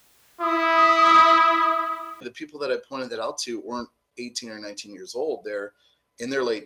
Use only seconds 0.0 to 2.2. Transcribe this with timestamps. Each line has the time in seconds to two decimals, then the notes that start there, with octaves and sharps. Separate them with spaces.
0.41 E4 D#6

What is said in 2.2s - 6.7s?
the people that i pointed that out to weren't 18 or 19 years old they're in their late